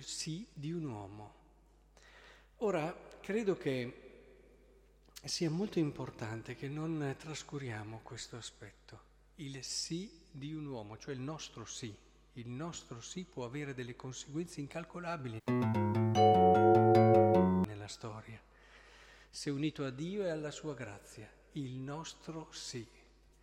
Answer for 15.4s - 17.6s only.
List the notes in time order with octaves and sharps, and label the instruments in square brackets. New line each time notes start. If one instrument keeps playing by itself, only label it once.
[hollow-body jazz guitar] B2
A2
[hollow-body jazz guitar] G#2 [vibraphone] F4
[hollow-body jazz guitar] A2
[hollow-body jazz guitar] G#2 [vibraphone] A4 C#5 F#5
[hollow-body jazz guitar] F#2
[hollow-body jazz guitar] G#2 [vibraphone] F4
[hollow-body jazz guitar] A2
[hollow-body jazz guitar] A2 [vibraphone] A4 C#5 F#5
[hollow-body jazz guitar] G#2
[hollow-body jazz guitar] F#2 [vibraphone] F#3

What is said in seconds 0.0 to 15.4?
sì di un uomo. Ora, credo che sia molto importante che non trascuriamo questo aspetto, il sì di un uomo, cioè il nostro sì. Il nostro sì può avere delle conseguenze incalcolabili